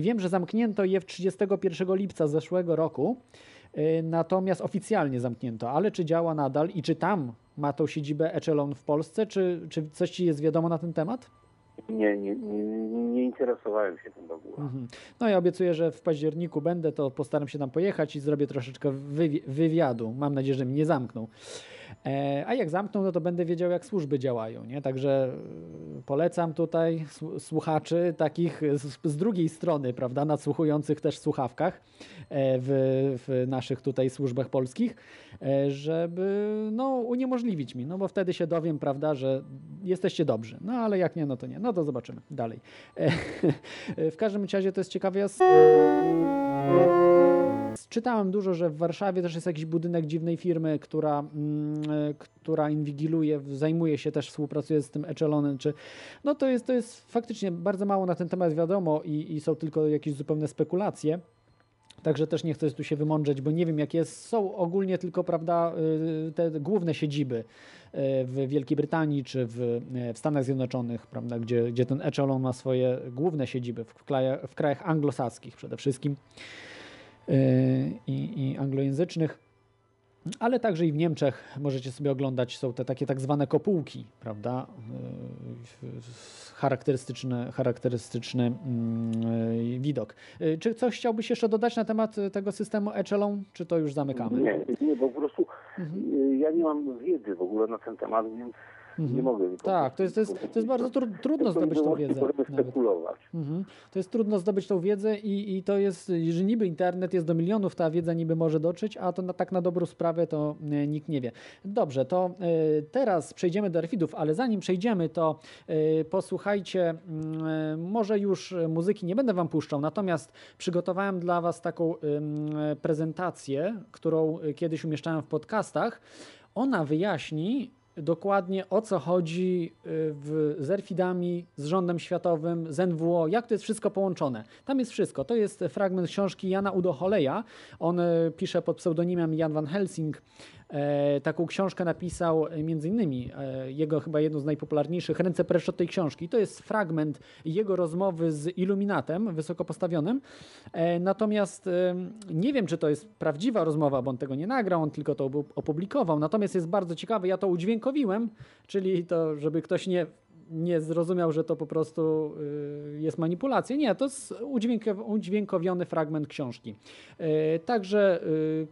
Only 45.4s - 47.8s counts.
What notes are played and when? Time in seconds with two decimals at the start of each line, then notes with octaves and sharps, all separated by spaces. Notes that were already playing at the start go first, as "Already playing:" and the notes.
Already playing: F#4
45.49 D#3
45.73 D4
45.97 E3
46.20 C#4
46.44 C#3
46.68 F3 F4
46.76 F#4
46.85 F4
46.93 F3
47.16 C#4
47.39 A2